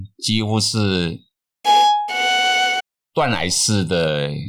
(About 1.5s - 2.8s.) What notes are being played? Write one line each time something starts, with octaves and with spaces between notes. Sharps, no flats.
G#5
F#5